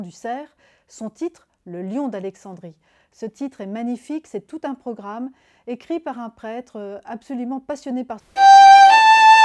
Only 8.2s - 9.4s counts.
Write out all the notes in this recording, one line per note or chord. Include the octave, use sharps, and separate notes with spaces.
G5
A5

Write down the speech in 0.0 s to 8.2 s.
du Cerf. Son titre, le lion d'Alexandrie. Ce titre est magnifique, c'est tout un programme écrit par un prêtre euh, absolument passionné par